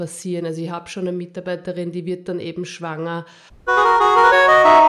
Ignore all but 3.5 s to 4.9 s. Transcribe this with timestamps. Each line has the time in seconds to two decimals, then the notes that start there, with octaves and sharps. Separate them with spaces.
3.67 F#4 B4
3.76 G#4
3.84 A#4
4.00 F#4 G#4
4.16 A#4
4.24 B4
4.31 F#4 C#5
4.48 D#5
4.64 D#4 E5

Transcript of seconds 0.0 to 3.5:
passieren. Also ich habe schon eine Mitarbeiterin, die wird dann eben schwanger